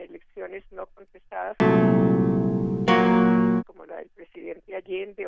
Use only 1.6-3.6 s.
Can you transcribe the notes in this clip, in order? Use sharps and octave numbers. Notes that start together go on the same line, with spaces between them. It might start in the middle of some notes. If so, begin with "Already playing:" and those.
Already playing: C2 A#2 F#3 A3
A#2 F#3 A#3 F#4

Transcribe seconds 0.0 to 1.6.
elecciones no contestadas